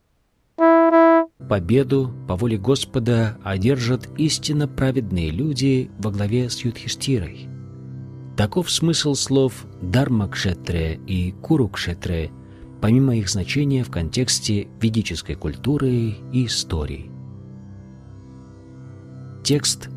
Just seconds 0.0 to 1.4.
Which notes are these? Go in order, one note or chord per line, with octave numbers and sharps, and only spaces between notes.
E4
E4